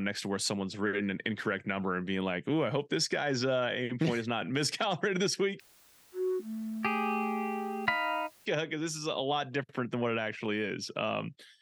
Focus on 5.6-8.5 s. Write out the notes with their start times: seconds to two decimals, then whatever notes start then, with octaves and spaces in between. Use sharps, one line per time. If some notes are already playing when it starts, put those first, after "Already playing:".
6.13 F#4
6.43 A3
6.85 G4 G#4
7.88 D#4 F5 B5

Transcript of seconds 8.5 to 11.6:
because this is a lot different than what it actually is." Um,